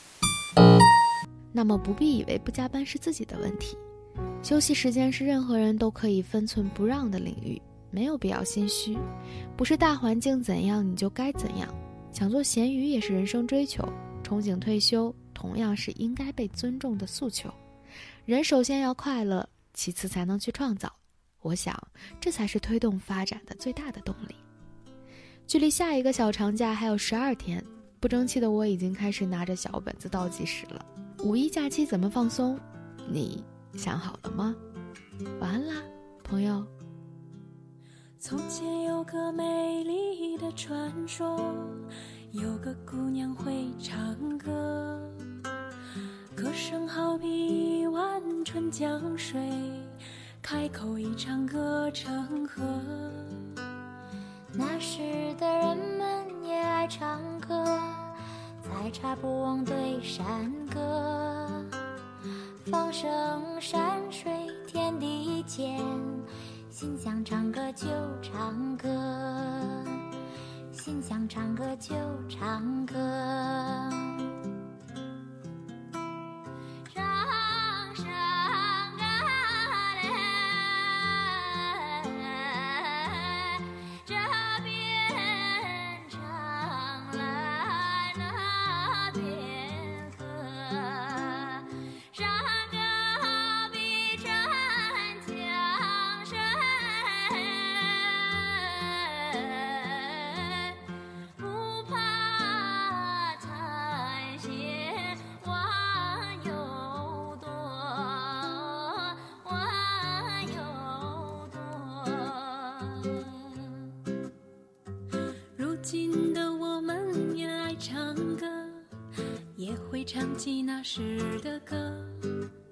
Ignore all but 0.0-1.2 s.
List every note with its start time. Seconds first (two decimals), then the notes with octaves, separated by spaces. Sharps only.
0.23 D6
0.57 A#1
0.80 A#5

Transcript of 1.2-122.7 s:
那么不必以为不加班是自己的问题。休息时间是任何人都可以分寸不让的领域，没有必要心虚。不是大环境怎样你就该怎样，想做咸鱼也是人生追求。憧憬退休同样是应该被尊重的诉求。人首先要快乐，其次才能去创造。我想，这才是推动发展的最大的动力。距离下一个小长假还有十二天，不争气的我已经开始拿着小本子倒计时了。五一假期怎么放松？你想好了吗？晚安啦，朋友。从前有个美丽的传说，有个姑娘会唱歌，歌声好比一碗春江水，开口一唱歌成河。那时的人们也爱唱歌，采茶不忘对山歌。放声山水天地间，心想唱歌就唱歌，心想唱歌就唱歌。唱起那时的歌，